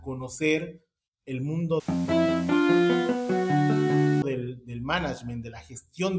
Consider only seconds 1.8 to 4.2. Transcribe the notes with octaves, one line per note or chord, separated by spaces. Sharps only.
F2
F2 E4
F2
D4 F4
F3
B3
B3
F#3 F#4
D3
A3
D3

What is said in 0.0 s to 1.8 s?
conocer el mundo